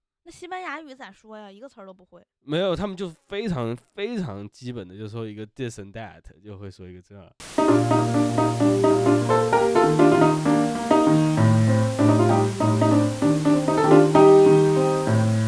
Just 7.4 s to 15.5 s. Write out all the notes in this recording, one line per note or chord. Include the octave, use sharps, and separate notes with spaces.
D#4
A#2 D4 F4
D#4
A#3
D4
A#2
D#4
G3 D4
D#4
A#2
D4 F4
A#3
A4 C5
A#3 G4 A#4
F4 A4
D#3
D4 F4
D#3 F4
D#4
A#3 D4
A#3
D#4
D#3
A2
C4
A2 D4
D#4
F4
G3 D#4 G4
A2 D#4
D#4
C4 D4
D#3 D4
D4
C4
D#4
A4
D#3 G4
D4 F4
G3 D#4 G4
D#3
C4
A2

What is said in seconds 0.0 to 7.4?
那西班牙语咋说呀？一个词儿都不会。没有，他们就非常非常基本的，就说一个 this and that，就会说一个这。